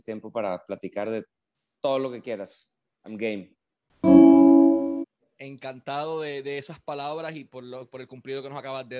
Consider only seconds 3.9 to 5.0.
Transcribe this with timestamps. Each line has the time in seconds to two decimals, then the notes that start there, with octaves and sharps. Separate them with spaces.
4.04 C#4 E4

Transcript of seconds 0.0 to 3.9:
tiempo para platicar de todo lo que quieras. I'm game.